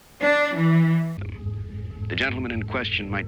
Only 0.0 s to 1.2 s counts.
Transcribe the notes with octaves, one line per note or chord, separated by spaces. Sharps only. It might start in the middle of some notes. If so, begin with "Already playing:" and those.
D4
E3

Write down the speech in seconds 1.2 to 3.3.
them. The gentleman in question might